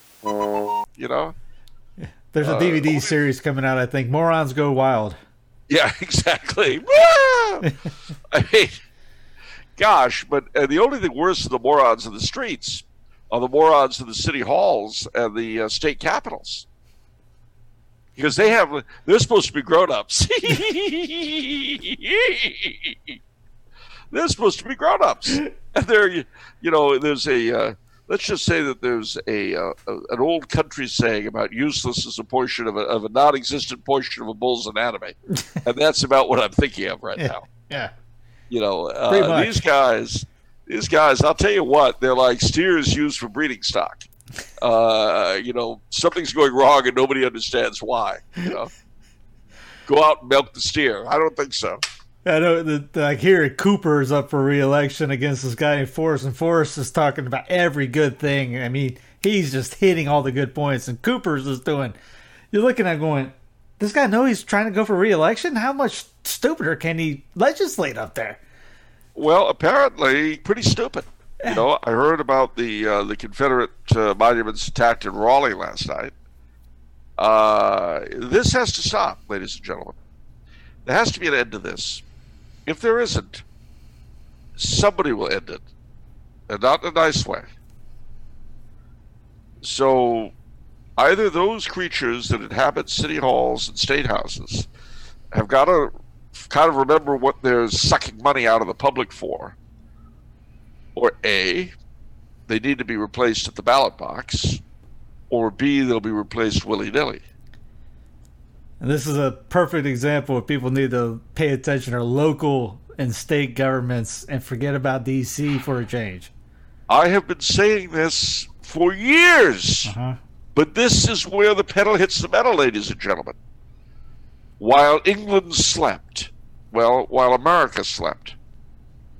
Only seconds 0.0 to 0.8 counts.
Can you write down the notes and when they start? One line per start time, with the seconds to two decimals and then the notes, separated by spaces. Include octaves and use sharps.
0.25 G#2 B5
0.39 B5
0.53 A5
0.67 A#5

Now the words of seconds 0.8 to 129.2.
You know. There's a Uh, DVD series coming out. I think Morons Go Wild. Yeah, exactly. I mean, gosh, but the only thing worse than the morons in the streets are the morons in the city halls and the uh, state capitals. Because they have, they're supposed to be grown ups. they're supposed to be grown ups. And they're, you know, there's a, uh, let's just say that there's a, uh, a an old country saying about useless as a portion of a, of a non existent portion of a bull's anatomy. and that's about what I'm thinking of right now. Yeah. You know, uh, these guys, these guys, I'll tell you what, they're like steers used for breeding stock. Uh, you know, something's going wrong and nobody understands why. You know, go out and milk the steer. I don't think so. I know that like here Cooper is up for re-election against this guy named Forest, and Forest is talking about every good thing. I mean, he's just hitting all the good points, and Cooper's just doing. You're looking at going, this guy know he's trying to go for re-election. How much stupider can he legislate up there? Well, apparently, pretty stupid. You know, I heard about the uh, the Confederate uh, monuments attacked in Raleigh last night. Uh, this has to stop, ladies and gentlemen. There has to be an end to this. If there isn't, somebody will end it, and not in a nice way. So, either those creatures that inhabit city halls and state houses have got to kind of remember what they're sucking money out of the public for, or A, they need to be replaced at the ballot box, or B, they'll be replaced willy nilly. And this is a perfect example of people need to pay attention to local and state governments and forget about DC for a change. I have been saying this for years, Uh-huh. but this is where the pedal hits the metal, ladies and gentlemen. While England slept, well, while America slept,